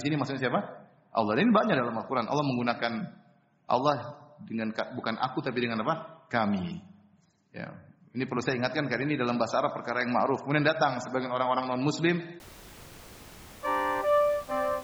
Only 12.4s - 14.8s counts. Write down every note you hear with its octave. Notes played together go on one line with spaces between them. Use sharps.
D4 G4 C5 D5 A#5
D5
C4 D5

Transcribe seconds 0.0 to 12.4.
sini maksudnya siapa? Allah. Ini banyak dalam Al-Qur'an. Allah menggunakan Allah dengan bukan aku tapi dengan apa? Kami. Ya. Ini perlu saya ingatkan karena ini dalam bahasa Arab perkara yang ma'ruf. Kemudian datang sebagian orang-orang non muslim